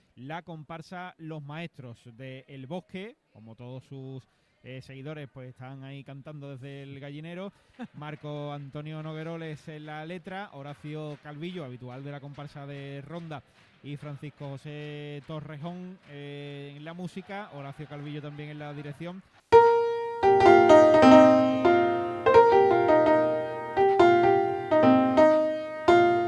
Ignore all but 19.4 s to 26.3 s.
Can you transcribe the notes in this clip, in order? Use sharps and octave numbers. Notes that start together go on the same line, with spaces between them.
A#4
G4
G4
F4
D#4
D#4
C4
D#4
F4
C5
A#4
G4
F4
D#4
D#4
G4
F4
G4
D#4
C4
D#4
F4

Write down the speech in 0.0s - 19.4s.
la comparsa Los Maestros de El Bosque, como todos sus eh, seguidores pues están ahí cantando desde el gallinero. Marco Antonio Nogueroles en la letra, Horacio Calvillo, habitual de la comparsa de Ronda, y Francisco José Torrejón eh, en la música, Horacio Calvillo también en la dirección,